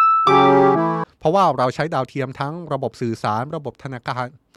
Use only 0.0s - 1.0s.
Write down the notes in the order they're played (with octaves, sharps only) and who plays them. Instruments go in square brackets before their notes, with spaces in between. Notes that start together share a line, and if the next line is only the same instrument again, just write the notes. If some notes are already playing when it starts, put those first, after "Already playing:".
Already playing: [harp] E6
[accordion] C#3 F#3 C#4 G4 [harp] D6
[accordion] E3 A3 E4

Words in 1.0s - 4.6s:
เพราะว่าเราใช้ดาวเทียมทั้งระบบสื่อสาร ระบบธนาคาร